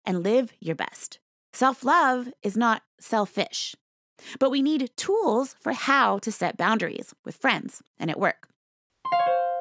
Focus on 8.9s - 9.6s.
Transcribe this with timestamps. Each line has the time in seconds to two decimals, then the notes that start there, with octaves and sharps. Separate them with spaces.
9.05 C6
9.12 F5
9.19 C#5
9.26 C5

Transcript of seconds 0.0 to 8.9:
and live your best. Self love is not selfish, but we need tools for how to set boundaries with friends and at work.